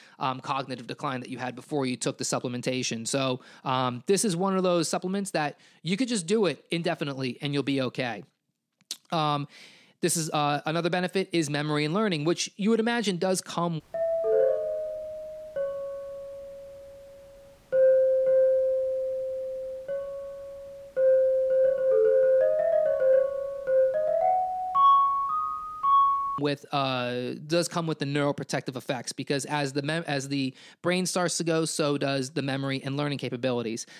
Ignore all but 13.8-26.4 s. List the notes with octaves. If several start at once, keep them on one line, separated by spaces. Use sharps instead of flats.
E5
A4
C5
C#5
D#5
C#5
C5
C5
C#5
C5
C5
C#5
C5
A4
C5
C5
D#5
E5
D#5
C#5
C5
C#5
C5
D#5
E5
F#5
C#6
D#6
C#6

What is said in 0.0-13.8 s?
um, cognitive decline that you had before you took the supplementation. So um, this is one of those supplements that you could just do it indefinitely and you'll be okay. Um, this is uh, another benefit is memory and learning, which you would imagine does come